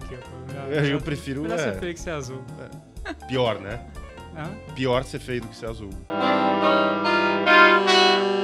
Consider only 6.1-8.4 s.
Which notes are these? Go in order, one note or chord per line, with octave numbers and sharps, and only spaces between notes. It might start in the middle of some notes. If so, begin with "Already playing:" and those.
Already playing: G#2 E3 G3
C4 D4
C#4 D#4
D#4 F4
B2 G3 D#4 F4
E4 F#4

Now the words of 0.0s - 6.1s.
Melhor, Eu, melhor- prefiro Melhor é, ser feio que ser azul. pior, né? Hã? Pior ser feio do que ser azul.